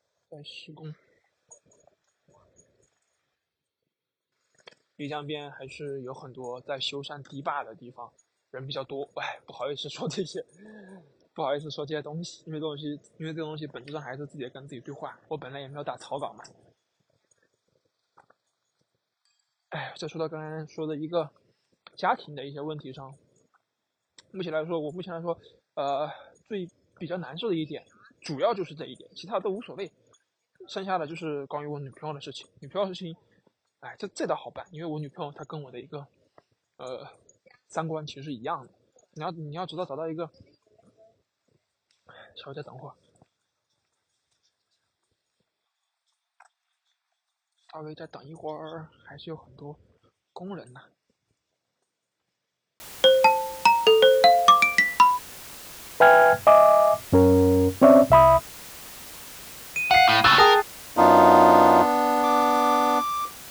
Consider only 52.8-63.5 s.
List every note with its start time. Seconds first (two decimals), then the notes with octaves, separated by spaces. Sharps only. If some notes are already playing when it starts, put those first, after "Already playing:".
53.04 C5
53.24 A5
53.65 A#5
53.87 A4
54.02 C5
54.24 F5
54.48 D6
54.62 D7
54.78 B6
55.00 B5
56.00 B4 E5 G5 G#5 F6 G#6
56.47 D#5 E5 G#5 D6
57.12 F#2 C#4 A#4
57.82 C4 C#4 C#5 D5 E5
58.10 C2 E5 B5 D#6
59.76 D#7
59.91 F5 F#5 C7
60.09 A2
60.24 A2 C#3 E6 F#6 A6 E7
60.38 G#4 A#4 G5 A5 D#6
60.97 F#2 B3 D4 D#4 F4
62.23 D6